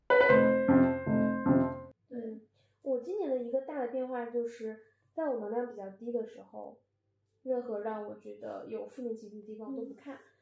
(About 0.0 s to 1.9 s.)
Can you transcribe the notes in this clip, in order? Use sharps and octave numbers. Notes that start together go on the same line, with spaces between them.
B4
B4
F1 C5
F2 C3
F1
F2 C3